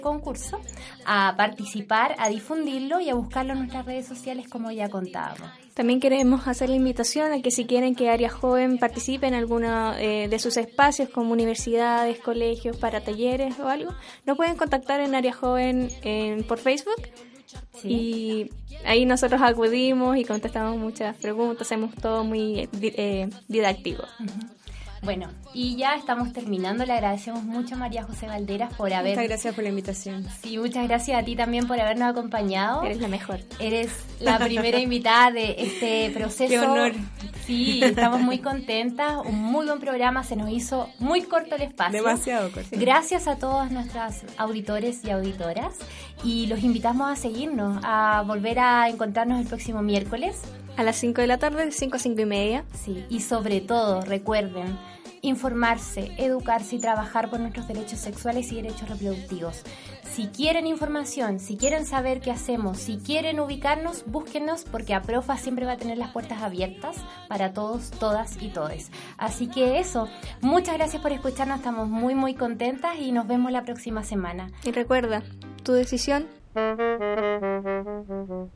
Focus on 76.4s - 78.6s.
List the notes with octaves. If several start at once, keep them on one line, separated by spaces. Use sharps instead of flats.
A3
A#3
G#3
A3
G#3
G3
G3
G#3
G3
F#3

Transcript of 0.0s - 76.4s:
concurso, a participar, a difundirlo y a buscarlo en nuestras redes sociales como ya contábamos. También queremos hacer la invitación a que si quieren que Área Joven participe en alguno eh, de sus espacios como universidades, colegios, para talleres o algo, nos pueden contactar en Área Joven por Facebook. Y ahí nosotros acudimos y contestamos muchas preguntas, hacemos todo muy eh, didáctico. Bueno, y ya estamos terminando. Le agradecemos mucho a María José Valderas por haber. Muchas gracias por la invitación. Sí, muchas gracias a ti también por habernos acompañado. Eres la mejor. Eres la primera invitada de este proceso. Qué honor. Sí, estamos muy contentas. Un muy buen programa. Se nos hizo muy corto el espacio. Demasiado corto. Gracias a todos nuestros auditores y auditoras. Y los invitamos a seguirnos, a volver a encontrarnos el próximo miércoles A las 5 de la tarde, de 5 a 5 y media. Sí, y sobre todo, recuerden, informarse, educarse y trabajar por nuestros derechos sexuales y derechos reproductivos. Si quieren información, si quieren saber qué hacemos, si quieren ubicarnos, búsquenos porque APROFA siempre va a tener las puertas abiertas para todos, todas y todes. Así que eso, muchas gracias por escucharnos, estamos muy muy contentas y nos vemos la próxima semana. Y recuerda, tu decisión,